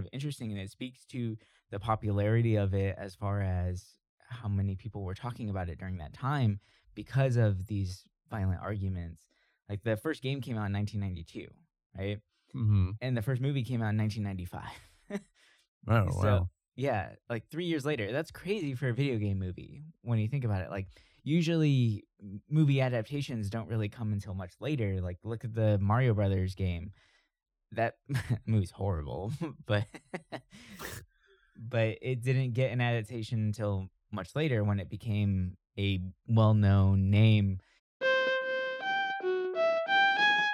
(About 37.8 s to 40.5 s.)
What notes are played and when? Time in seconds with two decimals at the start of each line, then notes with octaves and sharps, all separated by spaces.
38.02 C5
38.43 C5
38.83 G5
39.23 F#4
39.56 E5
39.88 G5
40.19 G#5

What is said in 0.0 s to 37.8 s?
of interesting and it speaks to the popularity of it as far as how many people were talking about it during that time because of these violent arguments. Like the first game came out in 1992, right? hmm And the first movie came out in 1995. Oh So- wow. yeah, like three years later. That's crazy for a video game movie when you think about it. Like, usually movie adaptations don't really come until much later. Like, look at the Mario Brothers game. That movie's horrible, but but it didn't get an adaptation until much later when it became a well-known name